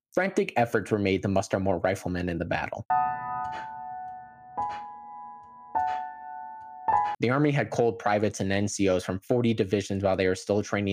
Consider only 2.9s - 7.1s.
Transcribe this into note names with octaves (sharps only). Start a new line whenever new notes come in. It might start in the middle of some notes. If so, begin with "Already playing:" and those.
Already playing: F#5 A5 B5 D#6
G#5 B5
F#5 A5
A5
G#5 B5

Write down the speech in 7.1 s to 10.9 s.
The Army had culled privates and NCOs from 40 divisions while they were still training